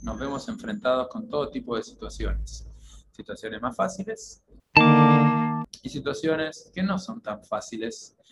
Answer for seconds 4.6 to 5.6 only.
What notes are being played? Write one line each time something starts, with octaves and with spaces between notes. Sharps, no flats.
D3 D#3 A#3 A5 D6